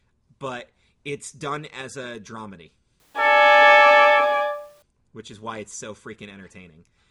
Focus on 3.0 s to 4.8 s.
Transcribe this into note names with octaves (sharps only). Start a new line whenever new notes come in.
A4 D5 G#5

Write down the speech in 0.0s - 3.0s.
but it's done as a dramedy,